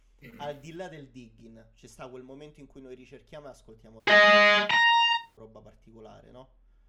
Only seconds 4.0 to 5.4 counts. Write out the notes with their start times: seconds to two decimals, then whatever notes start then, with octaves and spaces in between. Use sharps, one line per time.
4.08 G#4 D#5
4.71 A#5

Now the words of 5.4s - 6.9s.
roba particolare, no?